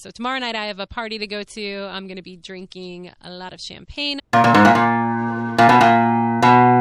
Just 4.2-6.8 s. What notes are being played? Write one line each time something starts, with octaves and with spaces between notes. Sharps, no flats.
A#2
A#2
G#2
A#2
A#2
A#2
B2
A#2
B2